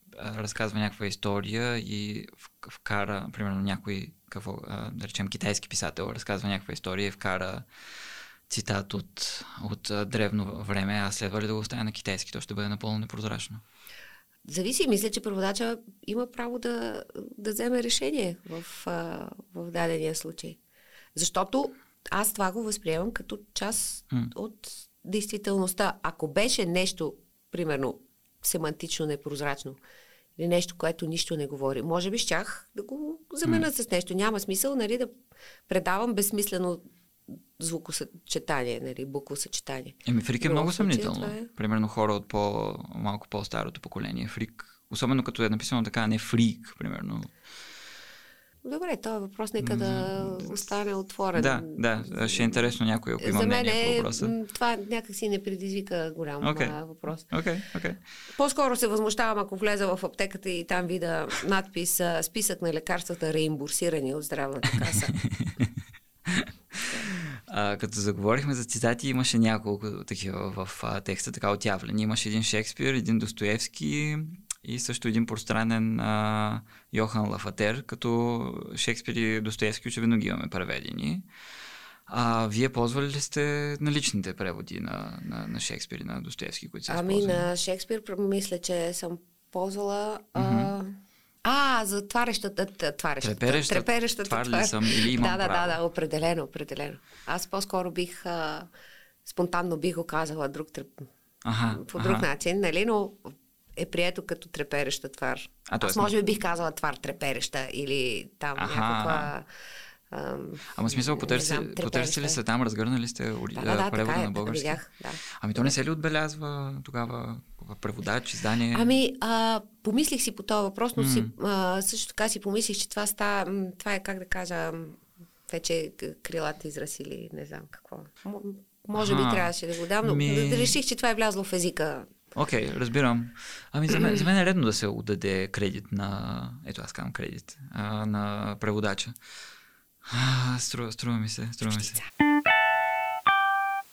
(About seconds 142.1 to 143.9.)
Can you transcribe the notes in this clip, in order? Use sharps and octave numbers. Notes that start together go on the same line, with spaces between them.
D4
E5 F#5 A5
G5 D6